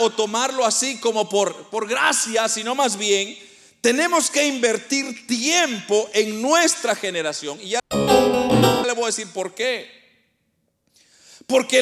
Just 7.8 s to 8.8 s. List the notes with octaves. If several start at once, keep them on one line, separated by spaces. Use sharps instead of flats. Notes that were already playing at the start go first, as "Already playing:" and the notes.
C#2 D#5
B3 C4 G4 G#4
B3
D2 B2 D#3
E4 G4 A#4